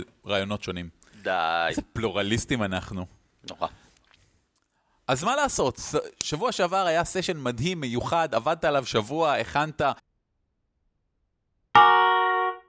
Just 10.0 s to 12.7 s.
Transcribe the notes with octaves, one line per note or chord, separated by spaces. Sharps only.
F#4 A#4 G#5 D6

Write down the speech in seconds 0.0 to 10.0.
לרעיונות שונים. די. איזה פלורליסטים אנחנו. נורא. אז מה לעשות, שבוע שעבר היה סשן מדהים, מיוחד, עבדת עליו שבוע, הכנת